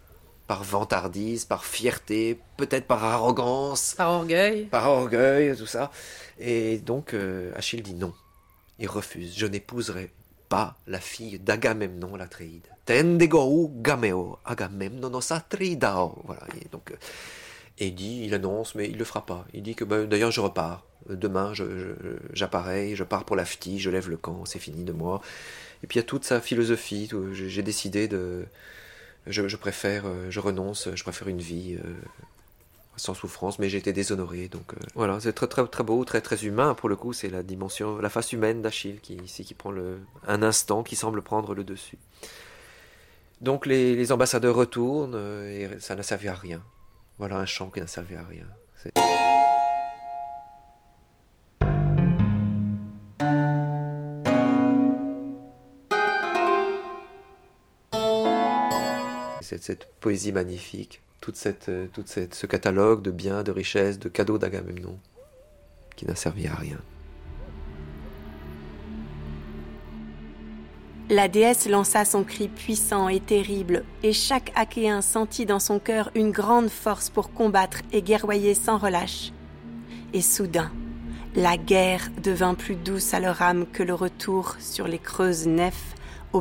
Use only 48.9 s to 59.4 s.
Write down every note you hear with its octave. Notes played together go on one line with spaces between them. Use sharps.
F5 G#5 A#5
G1
C#3 F3
G#2 G#3
D3
B2 C#4 D#5
G#4 D#5 F#5 G5
G5
F4 E5
F4 F#4 A#4 C5
G4
A3
B3 C#4 E4 F5
G#5
C#5 D#5 B5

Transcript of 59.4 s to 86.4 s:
cette, poésie magnifique, toute cette, toute cette, ce catalogue de biens, de richesses, de cadeaux d'Agamemnon qui n'a servi à rien. La déesse lança son cri puissant et terrible, et chaque Achéen sentit dans son cœur une grande force pour combattre et guerroyer sans relâche. Et soudain, la guerre devint plus douce à leur âme que le retour sur les creuses nefs au